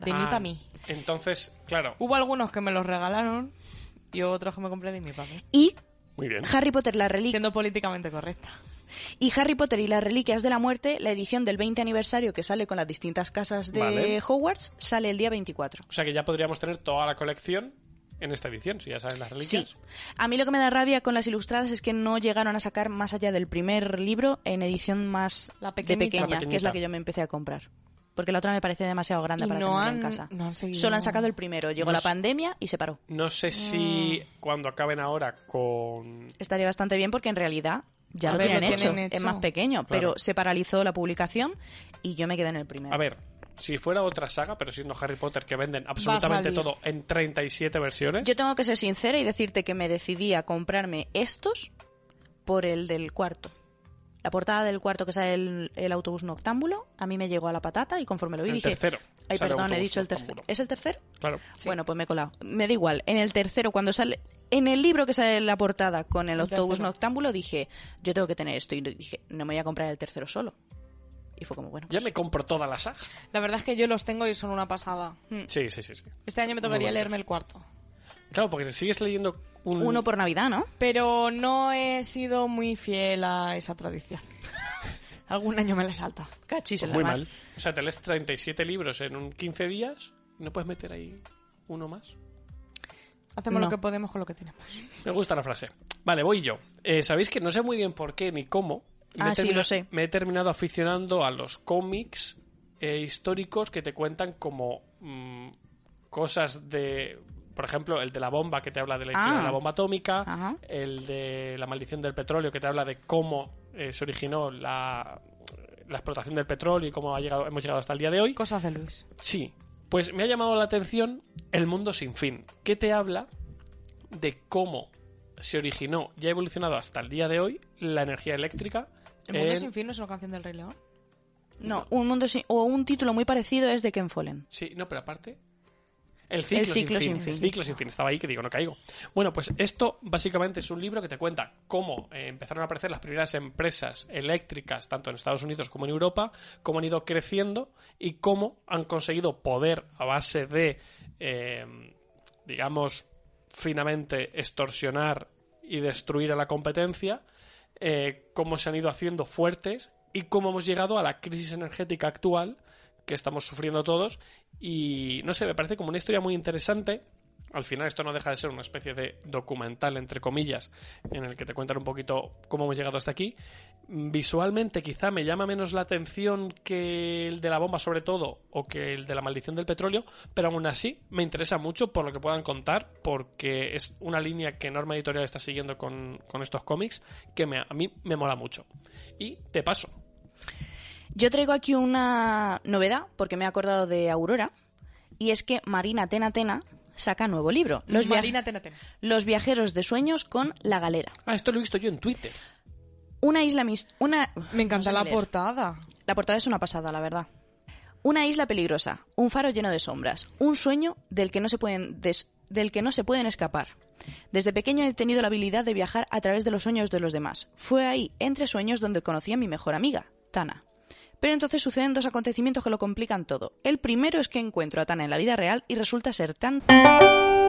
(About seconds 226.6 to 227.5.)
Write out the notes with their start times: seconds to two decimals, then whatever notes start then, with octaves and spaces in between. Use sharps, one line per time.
226.69 C4
226.84 D4
227.01 G4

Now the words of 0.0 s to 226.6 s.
De mí Ah, pa' mí. Entonces, claro, Hubo algunos que me los regalaron y otros que me compré de mí para mí. Y muy bien. Harry Potter la reliquia Siendo políticamente correcta. y Harry Potter y las reliquias de la muerte, la edición del 20 aniversario que sale con las distintas casas de Vale. Hogwarts, sale el día 24. O sea que ya podríamos tener toda la colección en esta edición, si ya saben las Sí. reliquias. A mí lo que me da rabia con las ilustradas es que no llegaron a sacar más allá del primer libro en edición más La de pequeña, La que es la que yo me empecé a comprar. Porque la otra me parecía demasiado grande Y para no tenerla han- en casa. no han seguido- Solo han sacado el primero. Llegó No la pandemia y se paró. No sé si Mm. cuando acaben ahora con... Estaría bastante bien porque en realidad ya A lo, ver, tienen, lo hecho. tienen Es más pequeño, Claro. pero se paralizó la publicación y yo me quedé en el primero. A ver, si fuera otra saga, pero siendo Harry Potter que venden absolutamente todo en 37 versiones, Yo tengo que ser sincera y decirte que me decidí a comprarme estos por el del cuarto. La portada del cuarto que sale el, el autobús noctámbulo, a mí me llegó a la patata y conforme lo vi El dije... tercero Ay, perdón, he dicho el tercero. ¿Es el tercero? claro. Bueno, pues me he colado. Me da igual. En el tercero, cuando sale... En el libro que sale en la portada con el, El autobús tercero. noctámbulo, dije, yo tengo que tener esto. Y dije, no me voy a comprar el tercero solo. Y fue como, bueno... Ya me compro toda la saga. La verdad es que yo los tengo y son una pasada. Sí, sí, sí. sí. Este año me tocaría leerme el cuarto. Claro, porque te sigues leyendo un... Uno por Navidad, ¿no? Pero no he sido muy fiel a esa tradición. Algún año me le salta. Cachis en la Muy mal. O sea, te lees 37 libros en un 15 días y no puedes meter ahí uno más. Hacemos No. lo que podemos con lo que tenemos. Me gusta la frase. Vale, voy yo. Eh, Sabéis que no sé muy bien por qué ni cómo. Ah, he sí, lo sé. Me he terminado aficionando a los cómics eh, históricos que te cuentan como mm, cosas de. Por ejemplo, el de la bomba que te habla de la historia Ah. de la bomba atómica. Ajá. El de la maldición del petróleo que te habla de cómo eh, se originó la, la explotación del petróleo y cómo ha llegado, hemos llegado hasta el día de hoy. Cosas de Luis. Sí, pues me ha llamado la atención El mundo sin fin, que te habla de cómo se originó y ha evolucionado hasta el día de hoy la energía eléctrica. ¿El mundo en- sin fin no es una canción del Rey León? No, un mundo sin- o un título muy parecido es de Ken Follen. Sí, no, pero aparte. El ciclo, ciclo sin, sin fin. fin. Ciclo sin fin. Estaba ahí que digo, no caigo. Bueno, pues esto básicamente es un libro que te cuenta cómo eh, empezaron a aparecer las primeras empresas eléctricas, tanto en Estados Unidos como en Europa, cómo han ido creciendo y cómo han conseguido poder a base de, eh, digamos, finamente extorsionar y destruir a la competencia, eh, cómo se han ido haciendo fuertes y cómo hemos llegado a la crisis energética actual que estamos sufriendo todos. Y no sé, me parece como una historia muy interesante. Al final esto no deja de ser una especie de documental, entre comillas, en el que te cuentan un poquito cómo hemos llegado hasta aquí. Visualmente quizá me llama menos la atención que el de la bomba sobre todo, o que el de la maldición del petróleo, pero aún así me interesa mucho por lo que puedan contar, porque es una línea que Norma Editorial está siguiendo con, con estos cómics que a mí me mola mucho. Y te paso. Yo traigo aquí una novedad, porque me he acordado de Aurora, y es que Marina Tena Tena saca nuevo libro. Los, via- Marina. Los viajeros de sueños con La Galera. Ah, esto lo he visto yo en Twitter. Una isla mis... Una... Me encanta no sé la leer. portada. La portada es una pasada, la verdad. Una isla peligrosa, un faro lleno de sombras, un sueño del que no se pueden des- del que no se pueden escapar. Desde pequeño he tenido la habilidad de viajar a través de los sueños de los demás. Fue ahí, entre sueños, donde conocí a mi mejor amiga, Tana. Pero entonces suceden dos acontecimientos que lo complican todo. El primero es que encuentro a Tana en la vida real y resulta ser tan